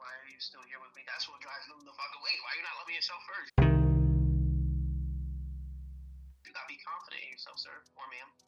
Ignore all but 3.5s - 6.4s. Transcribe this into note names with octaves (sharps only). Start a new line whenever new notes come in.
C2 D#3